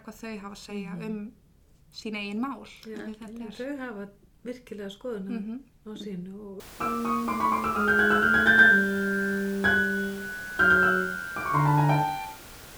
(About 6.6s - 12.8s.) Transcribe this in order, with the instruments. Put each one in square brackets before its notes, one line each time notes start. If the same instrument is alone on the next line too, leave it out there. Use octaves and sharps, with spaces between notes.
[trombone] A#3 [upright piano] D6 E6
[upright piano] C#6 D#6
[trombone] A3 [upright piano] C6 D6
[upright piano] B5 C#6
C6 D6
D6 E6
[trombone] G#3 [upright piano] D#6 F6
[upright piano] F6 G6
F#6 G#6
E6 F#6
[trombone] A3 [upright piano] F6 G6
[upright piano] F#6 G#6
G6 A6
G6 A6
[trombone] G3
[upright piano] F#6 G#6
[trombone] F#3 [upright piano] F6 G6
[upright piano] F6 G6
E6 F#6
D6
C#6
[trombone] D3 [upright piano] A#5 C6
[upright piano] A5 B5
G#5 A#5
G5 A5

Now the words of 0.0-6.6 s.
hvað þau hafa að segja um sín eigin mál. Já, er. þau hafa virkilega skoðuna Mhm. á sínu og,